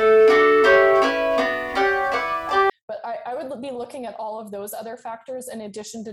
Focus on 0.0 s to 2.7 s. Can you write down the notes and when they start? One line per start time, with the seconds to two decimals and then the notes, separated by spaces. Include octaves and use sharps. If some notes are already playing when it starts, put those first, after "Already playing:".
Already playing: A3 A4
0.28 D4 F#4 A4
0.64 E4 G4 C#5
1.02 C#4 E4 B4
1.38 B3 D4 F#4
1.75 C#4 G4 D5 F#5
2.12 E4 B4 D5 F#5
2.49 G4 D5 A5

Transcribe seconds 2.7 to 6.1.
But I, I would be looking at all of those other factors in addition to